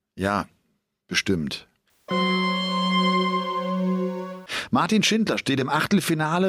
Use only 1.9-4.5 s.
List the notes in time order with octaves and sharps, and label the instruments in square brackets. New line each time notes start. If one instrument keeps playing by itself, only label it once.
[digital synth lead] F#3 [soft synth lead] C5 [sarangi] C6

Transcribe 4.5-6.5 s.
Martin Schindler steht im Achtelfinale.